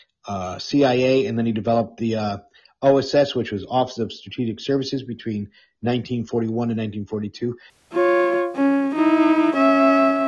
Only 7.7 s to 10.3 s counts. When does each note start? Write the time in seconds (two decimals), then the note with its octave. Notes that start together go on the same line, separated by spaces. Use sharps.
7.93 F4 C#5
8.56 C#4
8.95 D#4 E4
9.56 C#4 E5